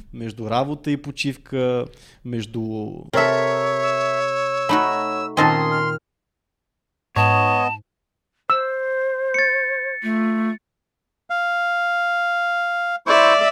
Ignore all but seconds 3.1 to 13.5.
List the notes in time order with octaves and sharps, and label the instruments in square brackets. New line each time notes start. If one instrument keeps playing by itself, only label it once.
[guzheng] C3 A4 [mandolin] A#4 E5 [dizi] C#5
[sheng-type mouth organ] E6
[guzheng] A3 D#4 F#4 [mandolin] B5
[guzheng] A#2 D#3 C4 [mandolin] C#4 D#5 A5 [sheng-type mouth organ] C6
[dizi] F6
[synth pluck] G#2 [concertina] B3 D#5 [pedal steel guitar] C#5 [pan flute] A5
[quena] C5 [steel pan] E6
[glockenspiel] A6 C#7
[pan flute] A3 [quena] F4
[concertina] F5
[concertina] E4 C5 C#6 [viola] D5 E5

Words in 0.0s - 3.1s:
между работа и почивка, между